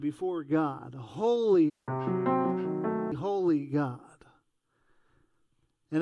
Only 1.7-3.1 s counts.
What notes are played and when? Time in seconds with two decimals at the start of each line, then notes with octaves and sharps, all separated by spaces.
1.88 C3
2.07 F#3
2.26 C4
2.45 F#3
2.64 D#3
2.84 A3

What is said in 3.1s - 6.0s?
holy God. And